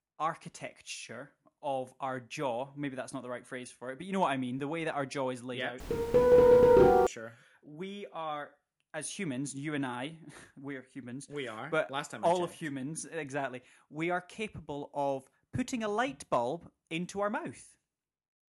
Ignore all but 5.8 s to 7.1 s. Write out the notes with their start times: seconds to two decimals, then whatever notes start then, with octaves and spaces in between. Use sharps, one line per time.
5.91 A#4
6.14 B4
6.32 B4
6.38 A#4
6.51 B4
6.63 A#4
6.77 G4
6.80 F#4